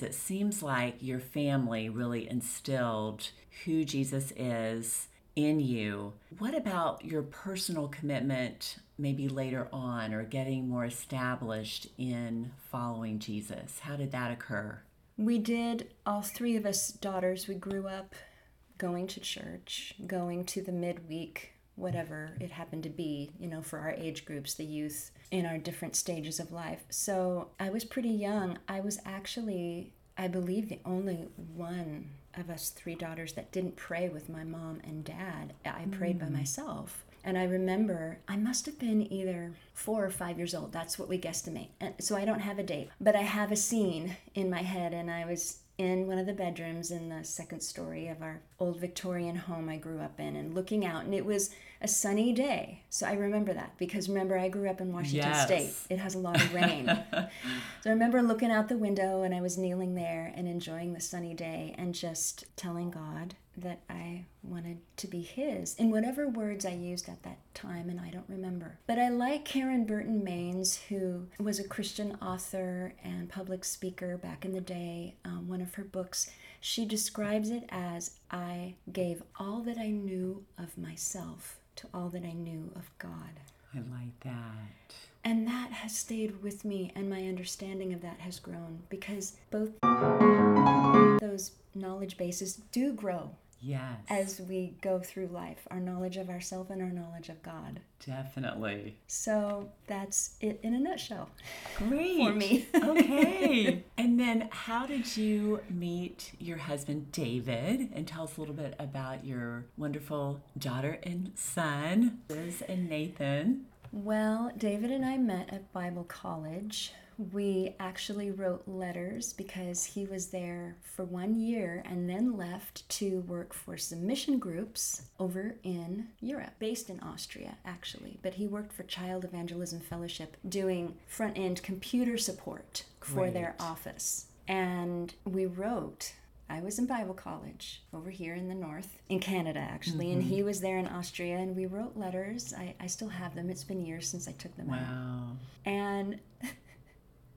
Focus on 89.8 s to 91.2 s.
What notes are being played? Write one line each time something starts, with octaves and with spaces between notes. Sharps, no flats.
B2 D6
F#1
G#3 C#6
G#2
C#3 B5
G#5
C#3
C#6
G#3 D6